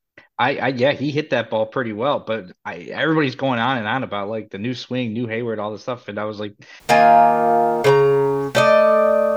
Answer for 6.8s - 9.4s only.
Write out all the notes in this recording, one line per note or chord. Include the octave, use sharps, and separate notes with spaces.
D#3 A#3 F4 G#5
C#3 B4 A#5
A3 D5 D#5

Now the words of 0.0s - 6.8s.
I, I yeah, he hit that ball pretty well, but I everybody's going on and on about like the new swing, new Heyward, all this stuff, and I was like,